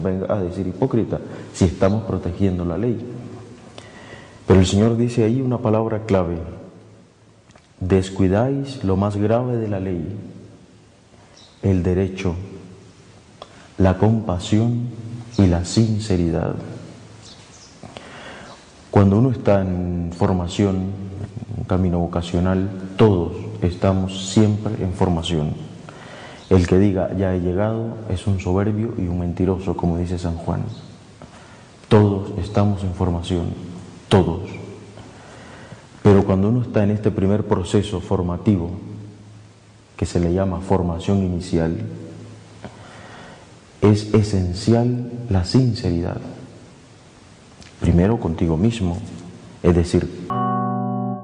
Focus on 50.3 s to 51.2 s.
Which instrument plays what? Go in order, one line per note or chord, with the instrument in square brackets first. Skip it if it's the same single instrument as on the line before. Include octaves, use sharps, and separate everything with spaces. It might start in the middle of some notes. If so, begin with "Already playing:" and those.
Already playing: [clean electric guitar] B2 G3 F#4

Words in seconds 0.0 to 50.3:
venga a decir hipócrita? Si estamos protegiendo la ley. Pero el Señor dice ahí una palabra clave. Descuidáis lo más grave de la ley, el derecho, la compasión y la sinceridad. Cuando uno está en formación, un camino vocacional, todos estamos siempre en formación. El que diga ya he llegado es un soberbio y un mentiroso, como dice San Juan. Todos estamos en formación, todos. Pero cuando uno está en este primer proceso formativo, que se le llama formación inicial, es esencial la sinceridad. Primero contigo mismo, es decir,